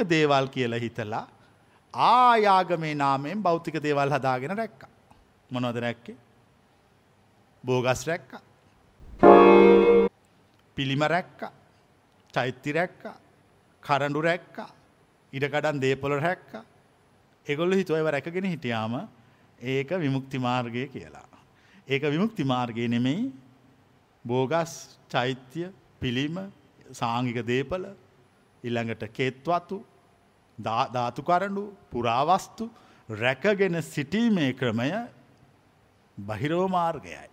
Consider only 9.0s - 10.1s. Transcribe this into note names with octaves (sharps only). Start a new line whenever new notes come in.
G3 D4 F4 G#4 A#4 C#5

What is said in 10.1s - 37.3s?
පිළිම රැක්ක. චෛත්‍ය රැක්ක. කරඩු රැක්ක. ඉඩකඩන් දේපොල රැක්ක. එගොල්ල හිතුවව රැකගෙන හිටියාම ඒක විමුක්ති මාර්ගය කියලා. ඒක විමුක්ති මාර්ගය නෙමෙයි බෝගස් චෛත්‍ය පිළිම සාංගික දේපල ඉල්ළඟට කෙත්වතු ධාතු කරඩු පුරාවස්තු රැකගෙන සිටීමේ ක්‍රමය බහිරෝ මාර්ගයයි.